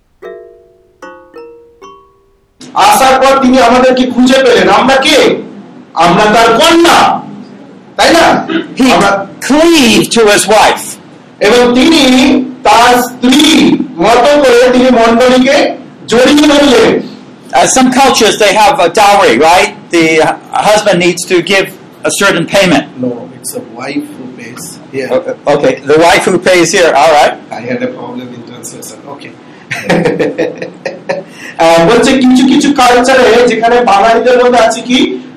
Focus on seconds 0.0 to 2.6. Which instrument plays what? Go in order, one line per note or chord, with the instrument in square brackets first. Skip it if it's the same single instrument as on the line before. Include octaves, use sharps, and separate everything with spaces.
[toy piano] F4 F#4 G#4 A#4 D5 E5
D#4 F4 C5 A#5 C#6 D#6
E4 A#4 A#5
G4 B5 C#6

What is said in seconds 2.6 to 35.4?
আসার পর তিনি আমাদেরকে খুঁজে পেলেন আমরা কে আমরা তার কন্যা তাই না He আমরা cleaved to his wife. এবং তিনি তার স্ত্রী মতো করে তিনি মন্ডলীকে জড়িয়ে ধরলেন Uh, some cultures, they have a dowry, right? The uh, husband needs to give a certain payment. No, It's a wife who pays. Uh, Okay, the wife who pays here, all right. I had a problem in translation. Okay. বলছে কিছু কিছু কালচারে যেখানে বাঙালিদের মধ্যে আছে কি